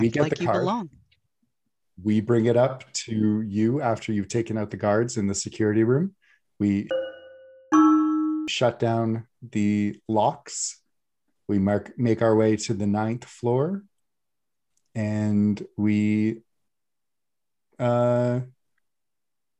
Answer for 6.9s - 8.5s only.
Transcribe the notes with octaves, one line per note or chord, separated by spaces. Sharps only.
C5
D#4 C#6 E6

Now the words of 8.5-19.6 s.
shut down the locks. We mark, make our way to the ninth floor. And we, uh,